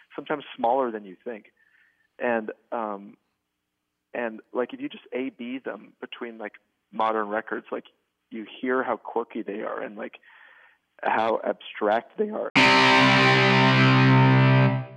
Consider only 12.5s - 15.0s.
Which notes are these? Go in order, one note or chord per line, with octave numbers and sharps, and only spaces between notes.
C3 G3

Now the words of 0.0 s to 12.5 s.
sometimes smaller than you think. And um and like if you just A B them between like modern records like you hear how quirky they are and like how abstract they are.